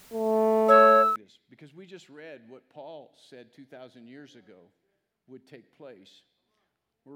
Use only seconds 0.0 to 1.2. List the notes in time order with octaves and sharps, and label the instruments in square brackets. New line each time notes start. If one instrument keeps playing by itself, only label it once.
[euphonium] A3
[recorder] C#5 [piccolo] E6